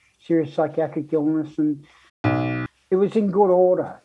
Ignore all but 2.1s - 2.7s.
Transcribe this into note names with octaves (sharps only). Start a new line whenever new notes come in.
B1